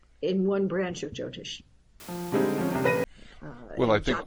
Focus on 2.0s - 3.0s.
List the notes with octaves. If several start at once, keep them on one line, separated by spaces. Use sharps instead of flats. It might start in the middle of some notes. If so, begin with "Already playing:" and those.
F3
D3 G3 G#3 C4 D#4
F3 C#4
C2 C3
A1 B4 A#6 D#7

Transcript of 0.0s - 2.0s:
in one branch of Jyotish.